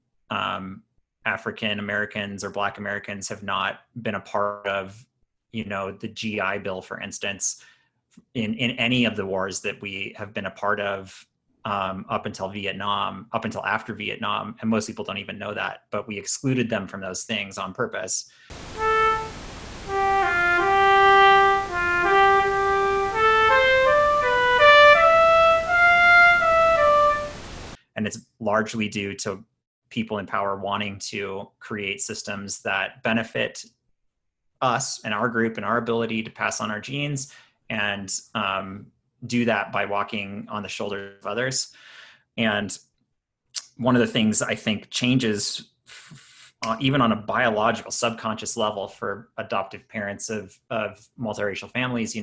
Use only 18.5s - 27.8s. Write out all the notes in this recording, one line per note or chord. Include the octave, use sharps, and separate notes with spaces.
A4
G4
F4
G4
F4
G4
G4
A4
C5
D5
B4
D5
E5
F5
E5
D5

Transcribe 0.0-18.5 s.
um, African Americans or Black Americans have not been a part of, you know, the GI Bill, for instance, in in any of the wars that we have been a part of um, up until Vietnam, up until after Vietnam, and most people don't even know that. But we excluded them from those things on purpose,